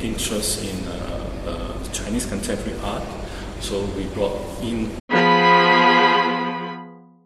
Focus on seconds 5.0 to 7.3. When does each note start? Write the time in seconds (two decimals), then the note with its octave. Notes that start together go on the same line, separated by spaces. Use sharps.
5.11 F3 B3 G#4 B5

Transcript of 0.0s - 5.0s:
interest in uh, uh, Chinese contemporary art. So we brought in